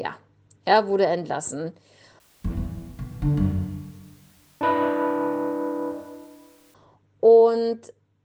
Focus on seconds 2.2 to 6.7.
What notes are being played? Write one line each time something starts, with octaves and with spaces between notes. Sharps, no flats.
E2
E3
B2
D3
F#2
D4 E4 B4 D#5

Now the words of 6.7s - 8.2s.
Und